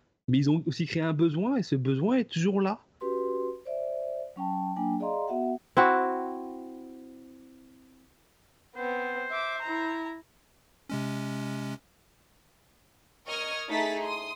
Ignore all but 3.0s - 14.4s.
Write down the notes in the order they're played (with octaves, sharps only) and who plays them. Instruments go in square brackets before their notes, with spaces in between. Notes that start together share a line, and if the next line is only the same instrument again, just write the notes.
[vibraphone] C#4 F#4 G4 B4 C6
C5 D5 E5
F#3 C#4 G5 A5
F#3 A#3 D4 G5 G#5
G#4 D5 D#5 F5 A#5 C6
B3 F#4 E5 F#5
[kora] C4 E4 F#4
[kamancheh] B3 C4 [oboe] C5
[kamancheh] E5 D6
E4 A#5
[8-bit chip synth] C3 G#3 C#4
[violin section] A#4 D#5 C#6 D#6 F6 G#6
A3 D#4 E4 G#4 A6 B6
C6 D#6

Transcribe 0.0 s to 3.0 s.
mais ils ont aussi créé un besoin, et ce besoin est toujours là.